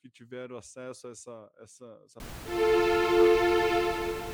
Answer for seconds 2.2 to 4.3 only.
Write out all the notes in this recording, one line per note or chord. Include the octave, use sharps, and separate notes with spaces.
F4 A4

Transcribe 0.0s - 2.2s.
que tiveram acesso a essa, essa, essa